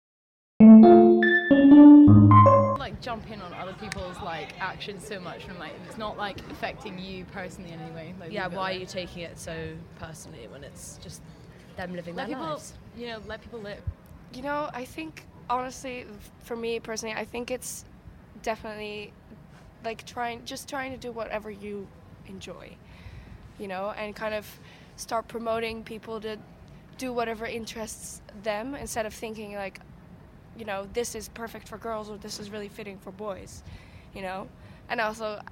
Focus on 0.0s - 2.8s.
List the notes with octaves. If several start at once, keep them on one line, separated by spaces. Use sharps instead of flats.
A3
F4
A6
C#4
D4
G#2
C6
C#5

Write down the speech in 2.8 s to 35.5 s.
like jump in on other people's like actions so much, and like if it's not like affecting you personally in any way. Like, yeah. leave it Why are you taking it so personally when it's just them living let their people, lives? you know, let people live. You know, I think honestly, for me personally, I think it's definitely like trying, just trying to do whatever you enjoy, you know, and kind of start promoting people to do whatever interests them instead of thinking like, you know, this is perfect for girls or this is really fitting for boys, you know. And also,